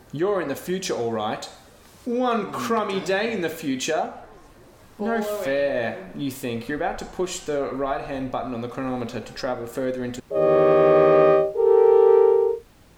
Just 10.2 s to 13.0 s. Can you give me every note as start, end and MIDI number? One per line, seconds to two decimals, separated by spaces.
10.32 11.46 40
10.32 11.46 51
10.32 11.46 67
10.32 11.46 71
10.32 11.46 73
10.32 11.46 75
11.56 12.52 67
11.56 12.52 69
11.56 12.52 70